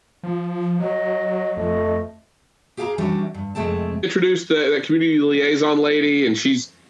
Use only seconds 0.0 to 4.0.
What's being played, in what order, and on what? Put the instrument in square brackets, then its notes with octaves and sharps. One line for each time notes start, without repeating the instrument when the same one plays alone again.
[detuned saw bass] F3
[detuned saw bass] F#3 [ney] D#5
[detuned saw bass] F2 [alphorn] A3 [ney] D#5
[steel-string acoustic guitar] G4 G#4 F5 A5 A#5
E3 F#3 G3 C#4 D4
G2
F2 C3 G#3 A3 C4 A5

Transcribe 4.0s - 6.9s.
introduced the, that community liaison lady, and she's